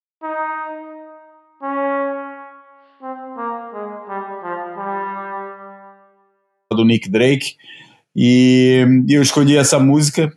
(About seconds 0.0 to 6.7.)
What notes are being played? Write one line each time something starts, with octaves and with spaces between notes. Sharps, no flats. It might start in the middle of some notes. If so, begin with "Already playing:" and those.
D#4
C#4
C4
A#3
G#3
G3
F3
G3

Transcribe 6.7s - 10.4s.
a do Nick Drake, e, eu escolhi essa música,